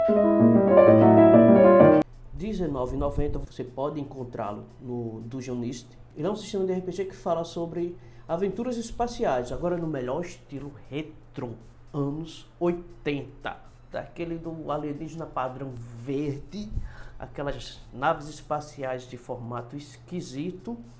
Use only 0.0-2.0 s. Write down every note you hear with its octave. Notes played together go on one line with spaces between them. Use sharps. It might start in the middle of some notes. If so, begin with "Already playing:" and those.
Already playing: E5
G#3
D#5
E4
A#2
G3
F4 C#5
D5
A2 D#5
F#3 E5
E4 E5
A#2 D5
G3
C#5
F4
D#3 D5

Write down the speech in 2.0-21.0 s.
R$19,90. Você pode encontrá-lo no Dungeonist. Ele é um sistema de RPG que fala sobre aventuras espaciais, agora no melhor estilo retro, anos 80. Daquele do alienígena padrão verde, aquelas naves espaciais de formato esquisito